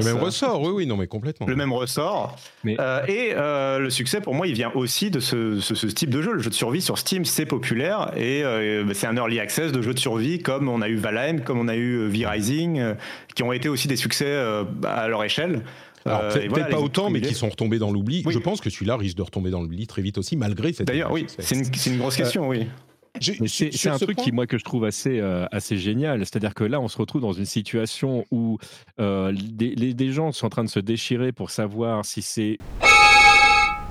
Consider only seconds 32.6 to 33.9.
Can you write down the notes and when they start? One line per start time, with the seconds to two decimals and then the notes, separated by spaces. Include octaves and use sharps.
32.84 G#5 D#6 E6 C#7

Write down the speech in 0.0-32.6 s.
Le même ressort, oui, oui, non, mais complètement. Le même ressort. Mais- Euh, et euh, le succès, pour moi, il vient aussi de ce, ce- ce type de jeu. Le jeu de survie sur Steam, c'est populaire et euh, bah, c'est un early access de jeux de survie comme on a eu Valheim, comme on a eu V-Rising, euh, qui ont été aussi des succès euh, à leur échelle. Alors, Euh, peut-être voilà, pas les- autant, mais qui sont retombés dans l'oubli. Oui. Je pense que celui-là risque de retomber dans l'oubli très vite aussi, malgré cette. D'ailleurs, oui, c'est une, c'est une grosse question, oui. C'est un ce truc point- qui, moi, que je trouve assez, euh, assez génial. C'est-à-dire que là, on se retrouve dans une situation où euh, des, les- des gens sont en train de se déchirer pour savoir si c'est